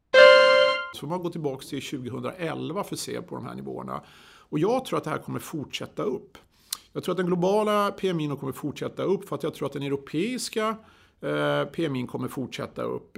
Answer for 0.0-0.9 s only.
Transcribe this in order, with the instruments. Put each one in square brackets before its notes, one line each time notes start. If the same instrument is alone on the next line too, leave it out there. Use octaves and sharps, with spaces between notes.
[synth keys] C5 D5 [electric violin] C6 F6